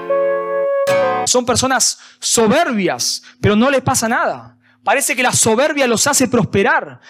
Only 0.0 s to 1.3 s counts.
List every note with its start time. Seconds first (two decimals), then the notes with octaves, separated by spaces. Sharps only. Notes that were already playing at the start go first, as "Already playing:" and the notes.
Already playing: F3 A3 C#4 F4
0.09 C#5
0.87 A2 F#3 B3 D#4 C#5
1.03 C5